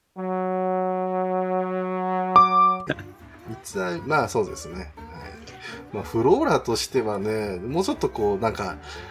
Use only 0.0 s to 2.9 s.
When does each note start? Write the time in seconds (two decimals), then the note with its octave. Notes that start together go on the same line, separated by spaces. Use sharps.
0.18 F#3
2.36 D6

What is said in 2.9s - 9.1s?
三つは、まあそうですね。はい。まあフローラとしてはね、もうちょっとこう、なんか、